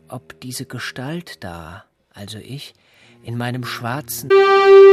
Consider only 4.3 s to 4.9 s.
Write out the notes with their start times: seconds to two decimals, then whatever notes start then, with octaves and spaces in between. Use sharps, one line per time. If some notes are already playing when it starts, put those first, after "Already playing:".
Already playing: G4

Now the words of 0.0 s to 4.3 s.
ob diese Gestalt da, also ich, in meinem schwarzen